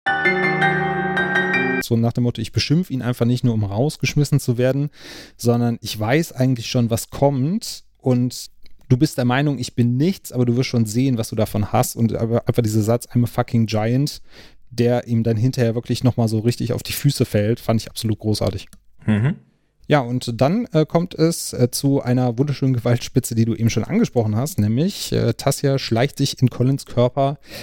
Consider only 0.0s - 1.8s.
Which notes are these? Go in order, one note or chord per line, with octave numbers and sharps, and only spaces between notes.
D#2 F#6 A6
F#3 A6 C7
D#3 A6 C7
D#2 G6 A#6
D#2
F#3
D2 G6 A#6
F#3 G6 A#6
C3 A#6 D7